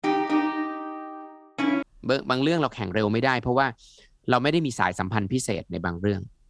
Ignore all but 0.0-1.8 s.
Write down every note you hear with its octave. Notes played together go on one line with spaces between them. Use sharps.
D#4 G4
D#4 G4
C#4 E4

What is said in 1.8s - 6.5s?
บางบางเรื่องเราแข่งเร็วไม่ได้ เพราะว่าเราไม่ได้มีสายสัมพันธ์พิเศษในบางเรื่องนะ